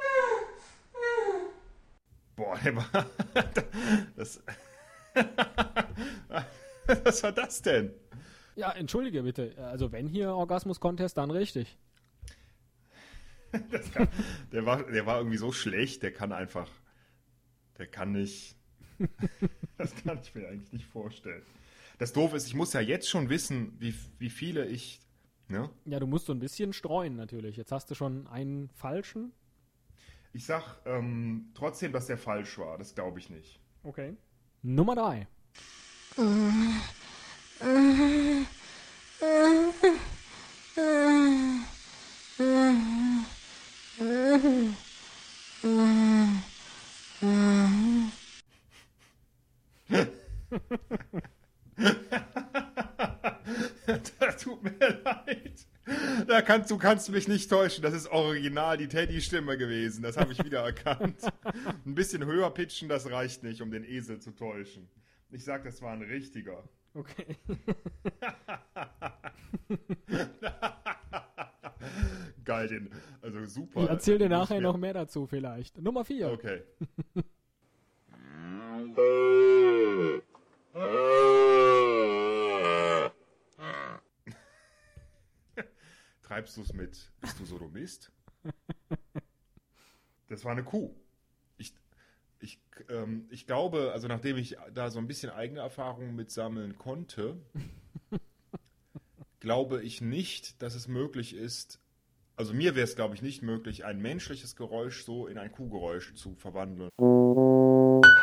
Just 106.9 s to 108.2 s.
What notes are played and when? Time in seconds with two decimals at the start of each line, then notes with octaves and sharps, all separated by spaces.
107.01 B2
107.34 C3
108.03 F#6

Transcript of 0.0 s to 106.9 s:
Boah, der war. Das. Was war das denn? Ja, entschuldige bitte. Also wenn hier Orgasmus-Contest, dann richtig. Der war, der war irgendwie so schlecht, der kann einfach, der kann nicht. Das kann ich mir eigentlich nicht vorstellen. Das doof ist, ich muss ja jetzt schon wissen, wie, wie viele ich, ne? Ja, du musst so ein bisschen streuen natürlich. Jetzt hast du schon einen falschen. Ich sag ähm, trotzdem, dass der falsch war. Das glaube ich nicht. Okay. Nummer drei. Das tut mir leid. Da kannst, du kannst mich nicht täuschen. Das ist original die Teddy-Stimme gewesen. Das habe ich wieder erkannt. Ein bisschen höher pitchen, das reicht nicht, um den Esel zu täuschen. Ich sag, das war ein richtiger. Okay. Geil, den, also super. Ich erzähl dir nachher noch mehr dazu vielleicht. Nummer vier. Okay. Treibst du es mit? Bist du Sodomist? Das war eine Kuh. Ich, ich, ähm, ich glaube, also nachdem ich da so ein bisschen eigene Erfahrungen mit sammeln konnte, glaube ich nicht, dass es möglich ist, also mir wäre es, glaube ich, nicht möglich, ein menschliches Geräusch so in ein Kuhgeräusch zu verwandeln